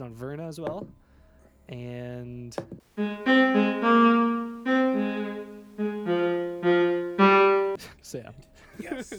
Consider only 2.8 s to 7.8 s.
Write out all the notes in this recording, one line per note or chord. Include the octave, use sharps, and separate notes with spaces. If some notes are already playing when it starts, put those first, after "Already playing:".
G#3
C4
G#3
A#3
C4
G#3
G#3
F3
F3
G3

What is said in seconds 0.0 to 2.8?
it on Verna as well. And